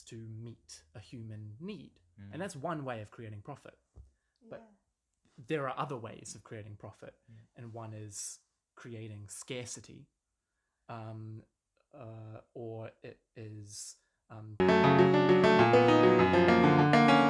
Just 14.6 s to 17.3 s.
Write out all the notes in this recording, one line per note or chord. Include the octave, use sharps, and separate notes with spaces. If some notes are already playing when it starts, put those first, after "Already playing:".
Already playing: F#2 F#3
A3
C#3
F#3
D4
F#3
A3
A#2
B3
D#4
F#3
F#2
F3
A#3
D3
D3
A#3
C#4